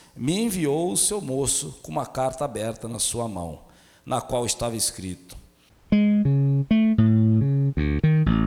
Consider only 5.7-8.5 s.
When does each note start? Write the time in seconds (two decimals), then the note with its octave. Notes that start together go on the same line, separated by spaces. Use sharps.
5.92 G#3
6.25 C#3
6.71 A3
6.98 A2
7.41 C#3
7.77 D2
8.04 D#3
8.26 A1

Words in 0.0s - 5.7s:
me enviou o seu moço com uma carta aberta na sua mão, na qual estava escrito: